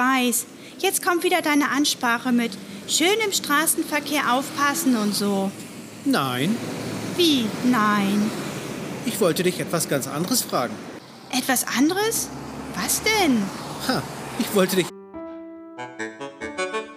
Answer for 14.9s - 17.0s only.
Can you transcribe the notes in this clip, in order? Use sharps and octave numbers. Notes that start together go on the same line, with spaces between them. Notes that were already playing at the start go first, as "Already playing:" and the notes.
Already playing: G3
E4
B2
A2
C#3
A2 D4
F#3
A3